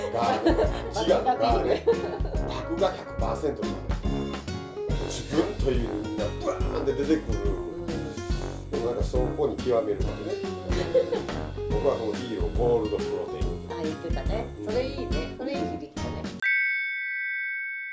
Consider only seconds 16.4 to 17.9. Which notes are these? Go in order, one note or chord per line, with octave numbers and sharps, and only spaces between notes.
G6 B6 C#7